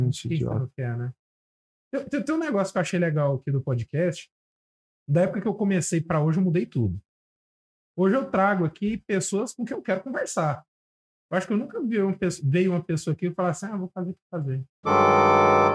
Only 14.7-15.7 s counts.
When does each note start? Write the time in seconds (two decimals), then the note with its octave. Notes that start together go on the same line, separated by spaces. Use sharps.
14.86 G2 D#3 F#3 G#3 A4 D6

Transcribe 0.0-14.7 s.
gente Quem você idiota. não quer, né? Tem, tem- um negócio que eu achei legal aqui do podcast. Da época que eu comecei pra hoje, eu mudei tudo. Hoje eu trago aqui pessoas com quem eu quero conversar. Eu acho que eu nunca vi uma pessoa, veio uma pessoa aqui e falar assim: ah, vou fazer o que fazer.